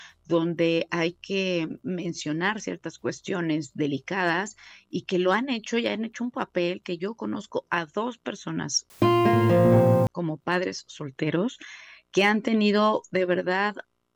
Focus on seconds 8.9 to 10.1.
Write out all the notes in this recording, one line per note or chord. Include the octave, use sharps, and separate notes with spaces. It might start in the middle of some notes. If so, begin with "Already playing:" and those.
A#2 F4
A#3
A2
F3
A#2
C3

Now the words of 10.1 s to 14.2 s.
como padres solteros que han tenido de verdad